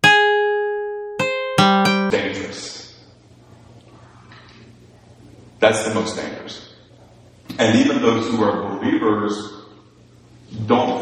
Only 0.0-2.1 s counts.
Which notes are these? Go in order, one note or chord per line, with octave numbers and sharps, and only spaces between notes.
G#4
C5
G3
G5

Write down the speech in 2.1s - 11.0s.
dangerous. That's the most dangerous. And even those who are believers don't